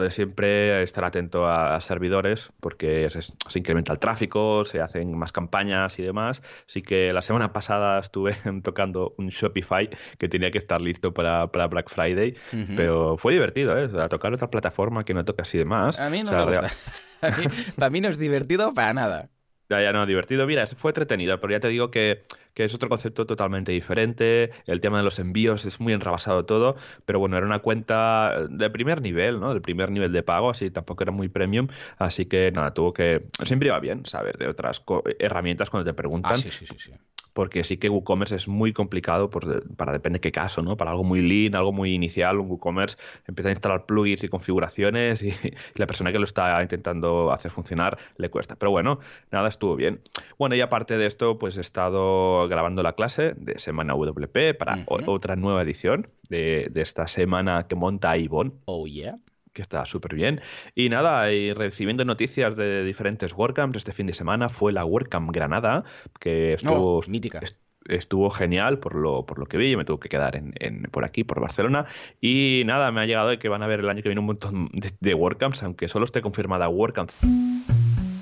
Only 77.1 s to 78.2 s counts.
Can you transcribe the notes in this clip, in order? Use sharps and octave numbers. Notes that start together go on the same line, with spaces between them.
B3
A#2
F#3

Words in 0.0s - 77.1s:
de siempre, estar atento a, a servidores porque se, se incrementa el tráfico, se hacen más campañas y demás. Así que la semana pasada estuve tocando un Shopify que tenía que estar listo para, para Black Friday, pero fue divertido, ¿eh? Sea, tocar otra plataforma que no toca así de más. A mí no O sea, me real- gusta. A mí- para mí no es divertido para nada. Ya, ya no, divertido. Mira, fue entretenido, pero ya te digo que, que es otro concepto totalmente diferente. El tema de los envíos es muy enrabasado todo, pero bueno, era una cuenta de primer nivel, ¿no? Del primer nivel de pago, así tampoco era muy premium. Así que nada, tuvo que. Siempre iba bien saber de otras herramientas cuando te preguntan Ah, sí, sí, sí. sí. porque sí que WooCommerce es muy complicado por- para depende qué caso, ¿no? Para algo muy lean, algo muy inicial, un WooCommerce empieza a instalar plugins y configuraciones y, y la persona que lo está intentando hacer funcionar le cuesta. Pero bueno, nada, estuvo bien. Bueno, y aparte de esto, pues he estado grabando la clase de Semana WP para otra nueva edición de, de esta semana que monta Ivonne Oh, yeah. que está súper bien. Y nada, y recibiendo noticias de diferentes WordCamps este fin de semana, fue la WordCamp Granada, que estuvo, Oh, mítica. est- estuvo genial por lo, por lo que vi, yo me tuve que quedar en, en- por aquí, por Barcelona. Y nada, me ha llegado de que van a ver el año que viene un montón de, de WordCamps, aunque solo esté confirmada WordCamp